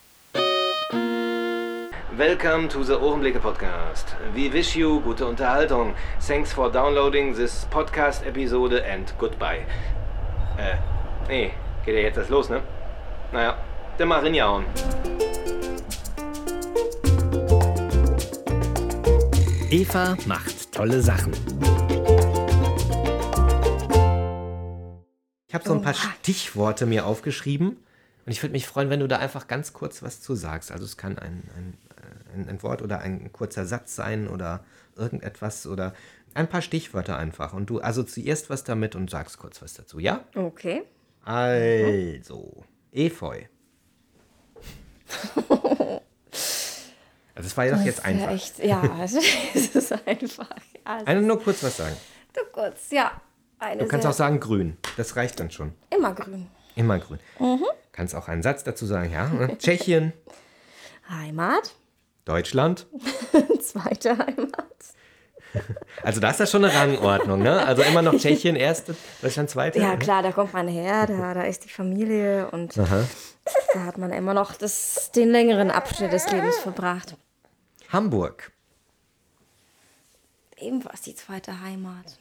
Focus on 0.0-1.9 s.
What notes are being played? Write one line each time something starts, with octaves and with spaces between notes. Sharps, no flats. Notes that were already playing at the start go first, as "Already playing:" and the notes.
F#4 C#5 D#5
A#3 F4